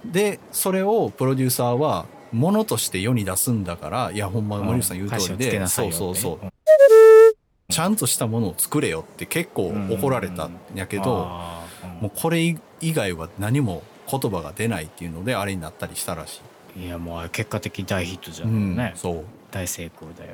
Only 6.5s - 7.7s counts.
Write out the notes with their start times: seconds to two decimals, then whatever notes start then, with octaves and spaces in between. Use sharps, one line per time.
6.68 D#5
6.78 C#5
6.89 A4